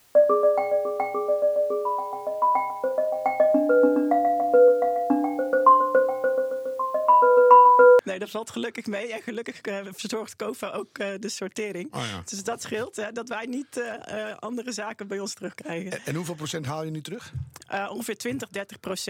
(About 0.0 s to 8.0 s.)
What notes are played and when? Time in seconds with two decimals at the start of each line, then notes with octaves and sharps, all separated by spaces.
0.15 D5
0.29 G#4
0.43 D5
0.58 G5
0.71 D5
0.85 G#4
1.00 G5
1.14 G#4
1.28 D5
1.42 D5
1.56 D5
1.70 G#4
1.85 B5
1.98 G5
2.13 G5
2.27 D#5
2.42 B5
2.55 G5
2.70 G5
2.84 C5
2.98 D#5
3.12 G5
3.26 G5
3.40 D#5
3.54 D4
3.69 B4
3.83 D4
3.96 D4
4.11 F5
4.25 F5
4.40 F5
4.54 B4
4.68 B4
4.82 F5
4.96 F5
5.10 D4
5.24 G5
5.39 C5
5.53 C5
5.66 C6
5.80 C5
5.95 C5
6.09 G5
6.24 C5
6.38 C5
6.51 C5
6.66 C5
6.79 C6
6.94 D#5
7.08 B5
7.22 B4
7.37 B4
7.51 B5
7.65 B5
7.79 B4